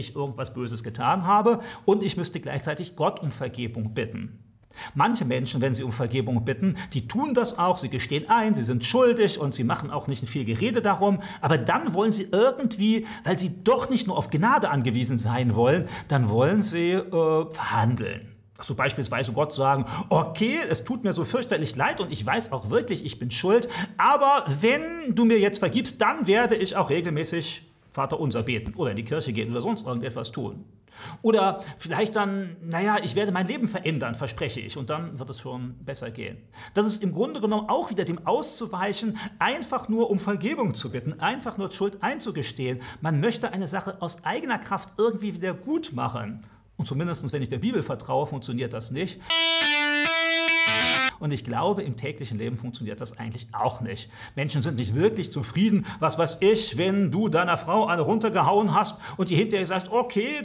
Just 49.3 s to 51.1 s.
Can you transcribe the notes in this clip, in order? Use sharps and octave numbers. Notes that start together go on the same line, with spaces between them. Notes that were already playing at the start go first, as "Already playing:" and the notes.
Already playing: E4
D4
E4
E4
A3
B3
C4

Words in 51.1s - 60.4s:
Und ich glaube, im täglichen Leben funktioniert das eigentlich auch nicht. Menschen sind nicht wirklich zufrieden. Was weiß ich, wenn du deiner Frau eine runtergehauen hast und die hinterher sagst, okay,